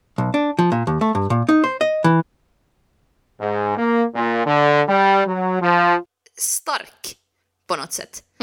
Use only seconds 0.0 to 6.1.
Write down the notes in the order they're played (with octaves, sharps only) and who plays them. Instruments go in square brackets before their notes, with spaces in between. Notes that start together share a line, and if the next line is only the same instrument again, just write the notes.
[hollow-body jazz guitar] B1
D4
F3
A#2
D#2
A3
G2
A#2
D#4
C5
D#5
E3
[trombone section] G#2
A#3
A#2
D3
G3
F#3
F3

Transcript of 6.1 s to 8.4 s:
stark på något sätt.